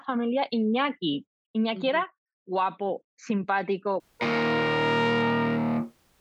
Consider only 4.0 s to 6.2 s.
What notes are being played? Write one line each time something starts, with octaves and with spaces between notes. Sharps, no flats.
D#2 A#2 A#4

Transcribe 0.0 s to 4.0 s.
familia Iñaki. Iñaki era guapo, simpático,